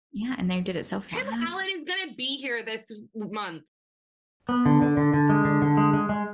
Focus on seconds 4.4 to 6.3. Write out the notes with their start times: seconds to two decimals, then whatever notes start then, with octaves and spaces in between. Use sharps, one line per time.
4.49 B3
4.66 D3
4.82 D3
4.97 D3
5.14 D3
5.30 G#3
5.45 D3
5.62 D3
5.77 G#3
5.93 G#3
6.09 G#3